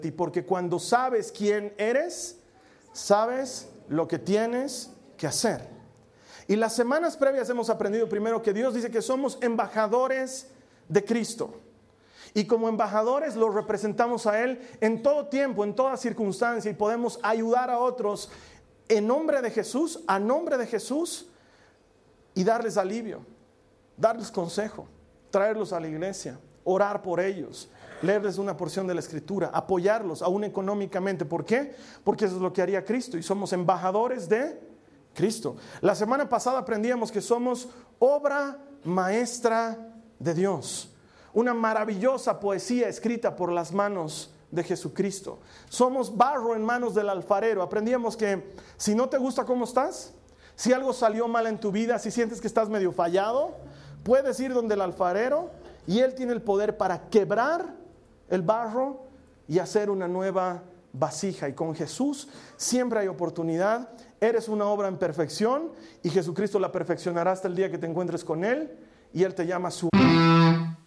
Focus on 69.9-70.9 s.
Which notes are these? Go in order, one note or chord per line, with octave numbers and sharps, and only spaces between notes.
G3
C4
E3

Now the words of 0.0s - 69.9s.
ti, porque cuando sabes quién eres, sabes lo que tienes que hacer. Y las semanas previas hemos aprendido primero que Dios dice que somos embajadores de Cristo. Y como embajadores lo representamos a Él en todo tiempo, en toda circunstancia, y podemos ayudar a otros en nombre de Jesús, a nombre de Jesús, y darles alivio, darles consejo, traerlos a la iglesia, orar por ellos, leerles una porción de la escritura, apoyarlos aún económicamente. ¿Por qué? Porque eso es lo que haría Cristo y somos embajadores de Cristo. La semana pasada aprendíamos que somos obra maestra de Dios, una maravillosa poesía escrita por las manos de Jesucristo. Somos barro en manos del alfarero. Aprendíamos que si no te gusta cómo estás, si algo salió mal en tu vida, si sientes que estás medio fallado, puedes ir donde el alfarero y él tiene el poder para quebrar el barro y hacer una nueva vasija. Y con Jesús siempre hay oportunidad. Eres una obra en perfección y Jesucristo la perfeccionará hasta el día que te encuentres con Él y Él te llama su